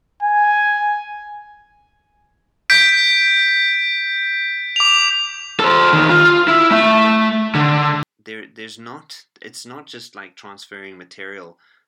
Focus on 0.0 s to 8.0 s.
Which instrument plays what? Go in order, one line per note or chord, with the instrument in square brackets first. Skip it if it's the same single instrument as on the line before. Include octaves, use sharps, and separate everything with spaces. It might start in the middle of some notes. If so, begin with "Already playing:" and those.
[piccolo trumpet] G#5
[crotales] G6 B6 D7
D6 F7
[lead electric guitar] A4 C5
E2 D#3
F4
E4
A3 E5
D3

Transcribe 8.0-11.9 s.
there, there's not. It's not just like transferring material